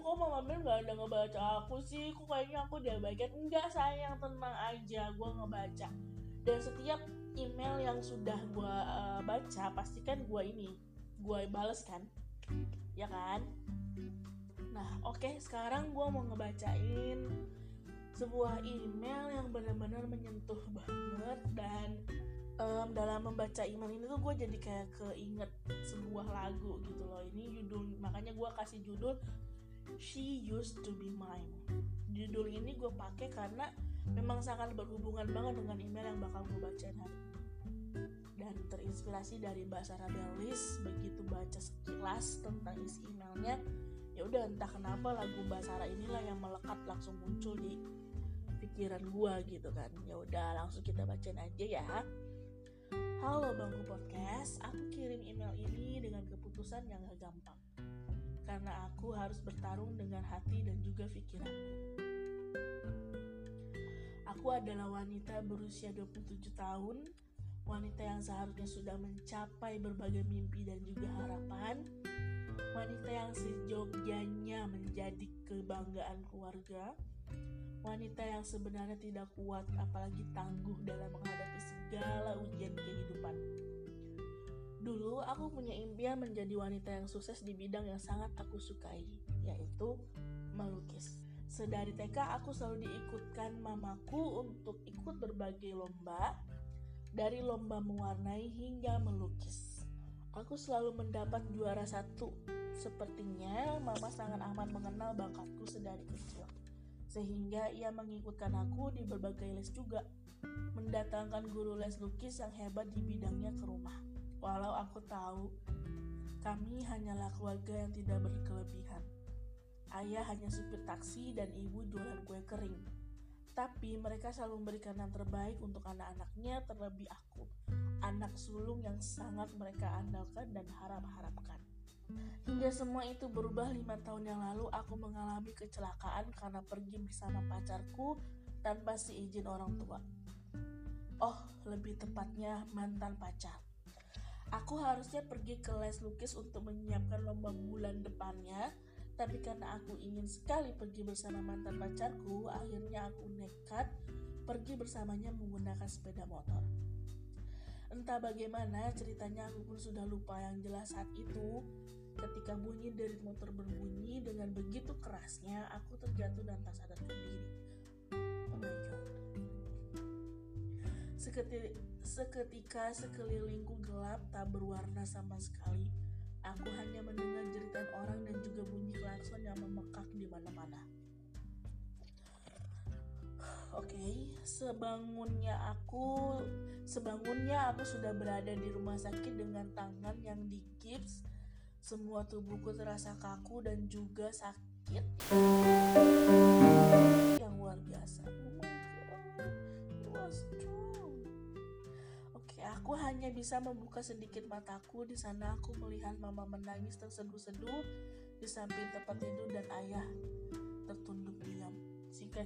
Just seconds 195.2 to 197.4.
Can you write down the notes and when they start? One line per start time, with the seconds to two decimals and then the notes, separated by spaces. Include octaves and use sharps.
195.31 G3
195.62 G4
195.95 D4
196.27 G3
196.61 D#3
196.92 D4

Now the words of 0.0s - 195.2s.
kok mama bear nggak ada ngebaca aku sih? Kok kayaknya aku diabaikan? Enggak sayang tenang aja gue ngebaca. Dan setiap email yang sudah gue uh, baca pastikan gue ini gue bales kan? Ya kan? Nah, oke, sekarang gue mau ngebacain sebuah email yang benar-benar menyentuh banget dan em, dalam membaca email ini tuh gue jadi kayak keinget sebuah lagu gitu loh. Ini judul, makanya gue kasih judul She Used to Be Mine. Judul ini gue pakai karena memang sangat berhubungan banget dengan email yang bakal gue bacain hari ini. Dan terinspirasi dari Mbak Sarah Bellis, begitu baca sekilas tentang isi emailnya, ya udah entah kenapa lagu Mbak Sarah inilah yang melekat langsung muncul di pikiran gua gitu kan ya udah langsung kita bacain aja ya halo bangku podcast aku kirim email ini dengan keputusan yang gak gampang. Karena aku harus bertarung dengan hati dan juga pikiranku aku adalah wanita berusia 27 tahun wanita yang seharusnya sudah mencapai berbagai mimpi dan juga harapan wanita yang sejogjanya menjadi kebanggaan keluarga, wanita yang sebenarnya tidak kuat apalagi tangguh dalam segala ujian kehidupan. Dulu aku punya impian menjadi wanita yang sukses di bidang yang sangat aku sukai, yaitu melukis. Sedari TK aku selalu diikutkan mamaku untuk ikut berbagai lomba, dari lomba mewarnai hingga melukis. Aku selalu mendapat juara satu. Sepertinya mama sangat amat mengenal bakatku sedari kecil. Sehingga ia mengikutkan aku di berbagai les juga. Mendatangkan guru les lukis yang hebat di bidangnya ke rumah. Walau aku tahu kami hanyalah keluarga yang tidak berkelebihan. Ayah hanya supir taksi dan ibu jualan kue kering. Tapi mereka selalu memberikan yang terbaik untuk anak-anaknya terlebih aku anak sulung yang sangat mereka andalkan dan harap-harapkan. Hingga semua itu berubah lima tahun yang lalu, aku mengalami kecelakaan karena pergi bersama pacarku tanpa seizin orang tua. Oh, lebih tepatnya mantan pacar. Aku harusnya pergi ke les lukis untuk menyiapkan lomba bulan depannya, tapi karena aku ingin sekali pergi bersama mantan pacarku, akhirnya aku nekat pergi bersamanya menggunakan sepeda motor. Entah bagaimana ceritanya aku pun sudah lupa yang jelas saat itu ketika bunyi dari motor berbunyi dengan begitu kerasnya aku terjatuh dan tak sadar diri. Oh my god. Seketi- seketika sekelilingku gelap tak berwarna sama sekali. Aku hanya mendengar jeritan orang dan juga bunyi klakson yang memekak di mana-mana. Oke, sebangunnya aku sebangunnya aku sudah berada di rumah sakit dengan tangan yang digips. Semua tubuhku terasa kaku dan juga sakit